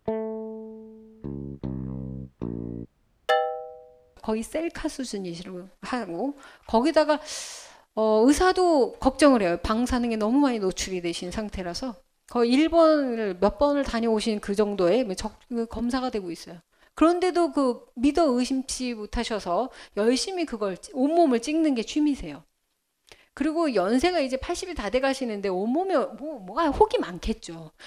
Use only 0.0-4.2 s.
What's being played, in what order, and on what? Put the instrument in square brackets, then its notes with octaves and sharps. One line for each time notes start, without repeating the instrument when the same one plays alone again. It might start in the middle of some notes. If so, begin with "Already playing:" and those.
[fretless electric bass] A3
C#2
C2
A#1
[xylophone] B4 D#5 G5 E6 A6